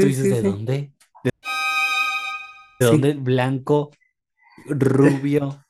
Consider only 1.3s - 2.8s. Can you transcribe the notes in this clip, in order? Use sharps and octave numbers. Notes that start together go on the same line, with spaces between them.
G5 D#6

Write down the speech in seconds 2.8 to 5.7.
Sí. dónde? Blanco, rubio,